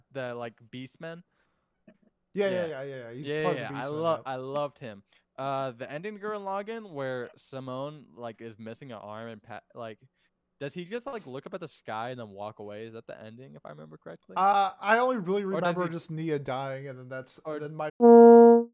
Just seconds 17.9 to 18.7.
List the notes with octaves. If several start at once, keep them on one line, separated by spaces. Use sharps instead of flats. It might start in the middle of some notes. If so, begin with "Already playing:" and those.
A#3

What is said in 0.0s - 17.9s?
The like Beastmen. Yeah, yeah, Yeah. yeah, yeah. He's yeah, part yeah. of the I love. I loved him. Uh, the ending Gurren Lagann where Simone like is missing an arm and pat like, does he just like look up at the sky and then walk away? Is that the ending if I remember correctly? Uh, I only really remember he- just Nia dying, and then that's Or- then my